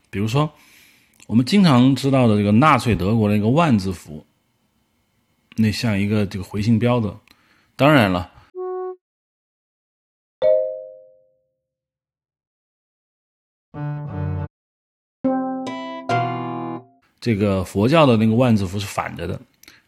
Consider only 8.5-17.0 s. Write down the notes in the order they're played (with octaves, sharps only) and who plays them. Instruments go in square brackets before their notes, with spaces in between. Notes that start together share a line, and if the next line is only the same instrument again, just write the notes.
[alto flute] F#4
[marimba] C5 D#5
[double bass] D3
F#2 D3
[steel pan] C4
[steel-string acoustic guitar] E4
[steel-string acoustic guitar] B2 E3 F4 [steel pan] F5